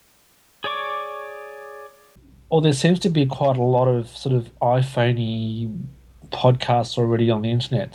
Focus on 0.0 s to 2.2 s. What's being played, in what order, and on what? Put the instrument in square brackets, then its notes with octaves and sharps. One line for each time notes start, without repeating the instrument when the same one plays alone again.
[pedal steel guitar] G#4 C#5 D5 C#6 D6